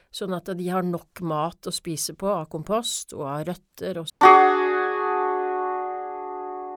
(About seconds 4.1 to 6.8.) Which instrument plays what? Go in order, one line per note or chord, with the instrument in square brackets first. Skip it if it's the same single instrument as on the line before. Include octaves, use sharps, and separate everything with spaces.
[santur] D4 F#4 G#4